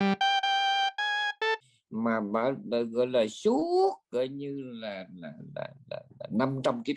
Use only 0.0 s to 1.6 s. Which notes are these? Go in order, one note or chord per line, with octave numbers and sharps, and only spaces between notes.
G3
G5
G5
G#5
A4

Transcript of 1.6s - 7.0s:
Mà bà, bà gọi là suốt coi như là là, là, là, là 500 kiếp